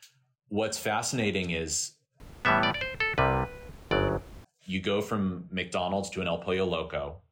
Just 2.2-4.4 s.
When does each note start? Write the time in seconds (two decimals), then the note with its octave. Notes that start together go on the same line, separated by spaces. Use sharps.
2.45 A2 E3 G3 B3 E5
2.63 D5
2.74 D5
2.81 C5
3.00 A4
3.18 C2 C3 G3 B4
3.91 G1 F#2 F#3 D5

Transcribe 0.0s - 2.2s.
What's fascinating is